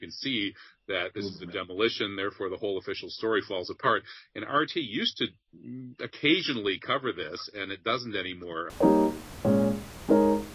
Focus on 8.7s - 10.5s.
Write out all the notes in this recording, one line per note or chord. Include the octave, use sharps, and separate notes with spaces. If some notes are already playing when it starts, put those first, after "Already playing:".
G3 A#3 D#4 A#4 C#5
A#2 G#3 C#4
G#3 D#4 A#4 C#5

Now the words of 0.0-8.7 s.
can see that this is a demolition. Therefore, the whole official story falls apart. And RT used to occasionally cover this, and it doesn't anymore.